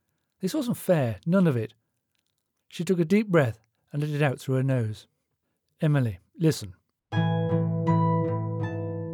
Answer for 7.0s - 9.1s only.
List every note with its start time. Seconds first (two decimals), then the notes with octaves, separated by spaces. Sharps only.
7.12 A2 E3 G#5
7.49 A2 E3
7.86 A2 E3 B5
8.24 A2 E3
8.60 G#2 E3 A5